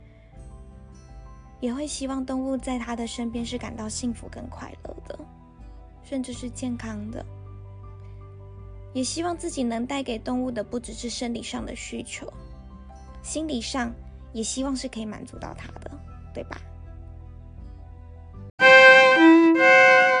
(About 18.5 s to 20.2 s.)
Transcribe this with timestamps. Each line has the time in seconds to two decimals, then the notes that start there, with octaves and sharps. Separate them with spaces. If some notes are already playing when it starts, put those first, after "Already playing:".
18.61 C5 G5
19.18 E4
19.57 C5 F#5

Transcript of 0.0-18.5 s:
也会希望动物在他的身边是感到幸福跟快乐的，甚至是健康的，也希望自己能带给动物的不只是生理上的需求，心理上。也希望是可以满足到它的，对吧？